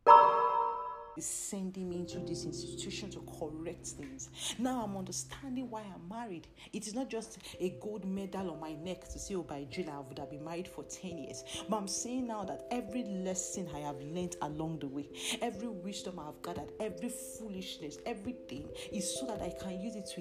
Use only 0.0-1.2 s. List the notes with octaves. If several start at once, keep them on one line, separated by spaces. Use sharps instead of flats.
A#4 D5 A#5 B5 C#6 E6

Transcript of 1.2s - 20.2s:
is sending me into this institution to correct things. Now I'm understanding why I'm married. It is not just a gold medal on my neck to say, oh, by June I would have been married for 10 years. But I'm saying now that every lesson I have learned along the way, every wisdom I've gathered, every foolishness, everything is so that I can use it to